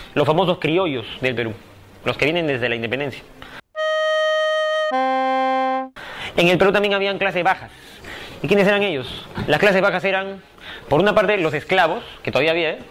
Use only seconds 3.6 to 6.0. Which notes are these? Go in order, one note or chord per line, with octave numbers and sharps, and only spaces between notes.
D#5
C4